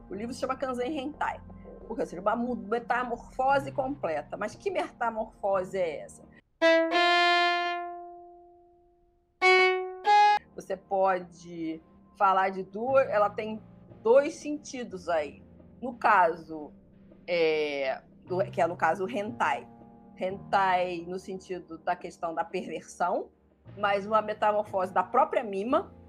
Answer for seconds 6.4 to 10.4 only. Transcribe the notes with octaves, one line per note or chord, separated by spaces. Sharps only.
E4
F4
F#4
G#4